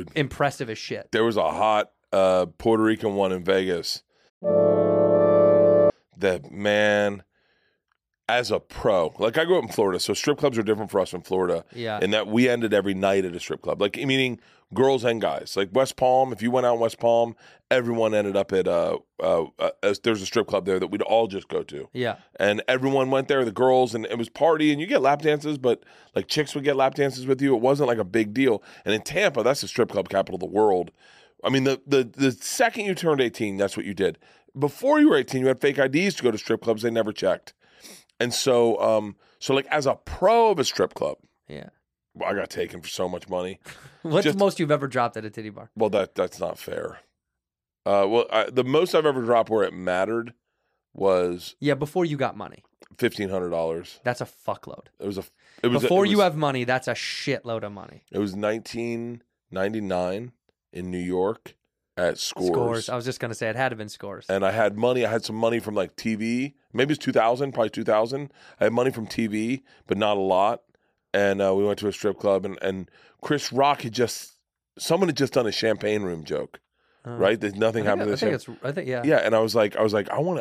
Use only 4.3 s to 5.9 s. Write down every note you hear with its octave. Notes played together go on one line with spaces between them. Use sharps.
G#2 F3 A3 D5
D5
D5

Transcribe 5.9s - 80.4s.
that man, as a pro, like I grew up in Florida, so strip clubs are different for us in Florida. Yeah. and that we ended every night at a strip club, like meaning girls and guys. Like West Palm, if you went out in West Palm, everyone ended up at uh, uh, uh there's a strip club there that we'd all just go to. Yeah. and everyone went there, the girls, and it was party, and you get lap dances, but like chicks would get lap dances with you. It wasn't like a big deal. And in Tampa, that's the strip club capital of the world. I mean, the the the second you turned eighteen, that's what you did. Before you were eighteen, you had fake IDs to go to strip clubs. They never checked, and so um, so like as a pro of a strip club, Yeah. well, I got taken for so much money. What's Just- the most you've ever dropped at a titty bar? Well, that that's not fair. Uh, well, I, the most I've ever dropped where it mattered was Yeah, before you got money. fifteen hundred dollars. That's a fuckload. It was a it was Before it you was- have money, that's a shitload of money. It was 1999 in New York at Scores. Scores. I was just gonna say it had to have been scores. and I had money. I had some money from like TV. Maybe it's 2000, probably 2000. I had money from TV, but not a lot. And uh, we went to a strip club, and, and Chris Rock had just, someone had just done a champagne room joke, right? There's nothing I think, happened I to the think it's. I think yeah. Yeah, and I was like, I was like, I want.